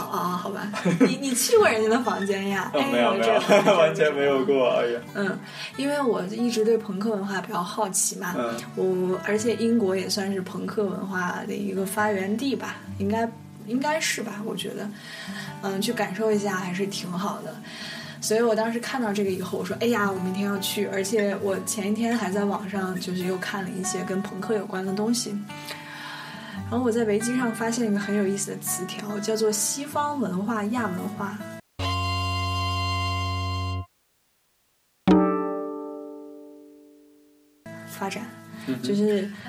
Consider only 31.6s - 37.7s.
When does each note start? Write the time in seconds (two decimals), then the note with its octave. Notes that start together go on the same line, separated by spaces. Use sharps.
31.79 F#2 F5 C6
35.08 F#3 D4 D#4 G4 A4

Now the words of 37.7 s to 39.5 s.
发展”。就是